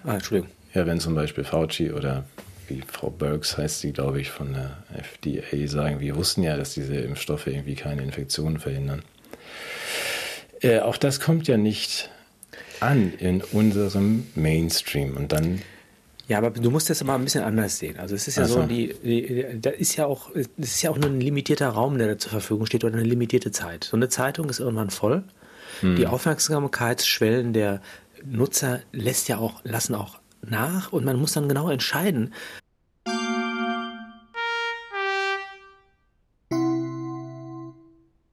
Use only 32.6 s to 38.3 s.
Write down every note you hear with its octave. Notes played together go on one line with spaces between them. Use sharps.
A3 A#3 F#4 F5 D6 G6
A#4
G4
C3 E4 E5 F#5 C6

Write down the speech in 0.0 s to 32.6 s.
Ah, Entschuldigung. Ja, wenn zum Beispiel Fauci oder wie Frau Burks heißt sie, glaube ich, von der FDA sagen, wir wussten ja, dass diese Impfstoffe irgendwie keine Infektionen verhindern. Äh, auch das kommt ja nicht an in unserem Mainstream. Und dann, Ja, aber du musst das aber ein bisschen anders sehen. Also es ist ja Ach so, die, die, da ist ja auch, es ist ja auch nur ein limitierter Raum, der da zur Verfügung steht oder eine limitierte Zeit. So eine Zeitung ist irgendwann voll. Die Aufmerksamkeitsschwellen der Nutzer lässt ja auch, lassen auch nach und man muss dann genau entscheiden,